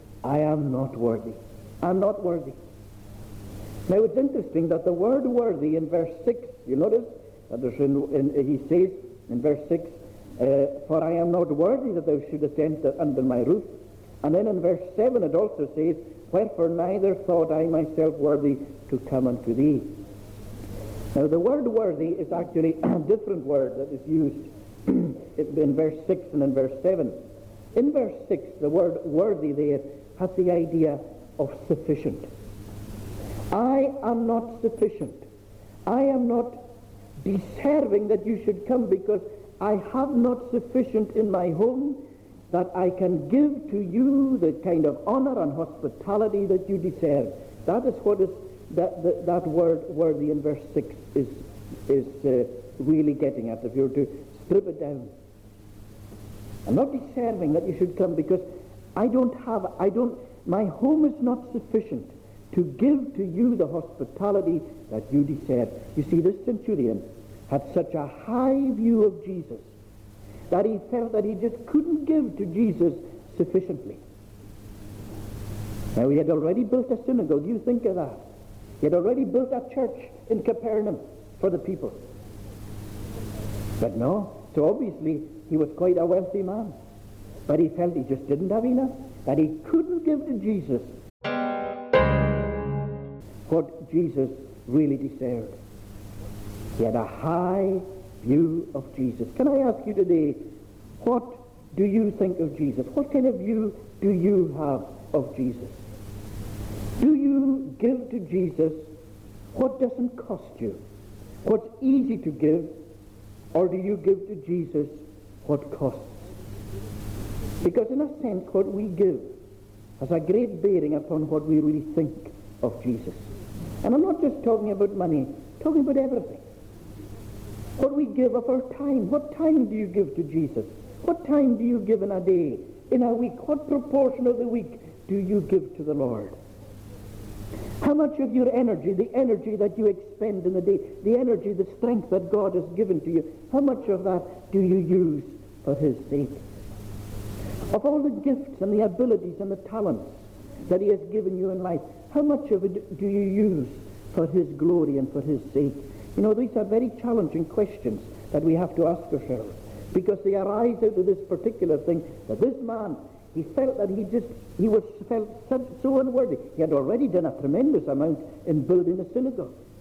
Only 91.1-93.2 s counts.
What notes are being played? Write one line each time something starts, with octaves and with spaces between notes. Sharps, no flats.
G3 G#3 B3 C4
C#2 E3 G3 G#3 C5
C#3